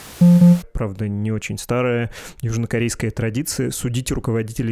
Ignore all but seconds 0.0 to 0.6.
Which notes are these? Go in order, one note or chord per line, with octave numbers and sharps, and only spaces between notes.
F3
F3